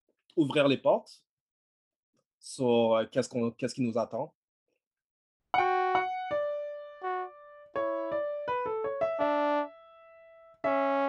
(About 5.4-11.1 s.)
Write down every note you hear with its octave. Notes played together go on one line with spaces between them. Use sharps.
F#5
F#4 G5
F#5
D5
F#4
E4 C#5
D5
B4
A4
C#5
E5
D4 E5
C#4 E5